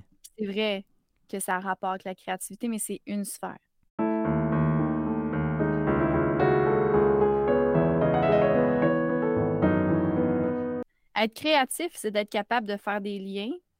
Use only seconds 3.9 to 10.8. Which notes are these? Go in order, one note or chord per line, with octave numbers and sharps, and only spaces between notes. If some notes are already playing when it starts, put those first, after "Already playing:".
A3 E4
D#2
D#2
D#3
A3
D#2
G#3 D#4
C#2
E4
C#2
C#3 F#4
G#3 A4
C#2 G#4
G#3 G#4
B3 C#5
E2 E5
C#3 D#5
F#5
E5
G#3 D#5
C#5
B3
E3 C#5
B3
A4
G#1
F#2 D#4
E3
B3
B3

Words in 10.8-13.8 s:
Être créatif, c'est d'être capable de faire des liens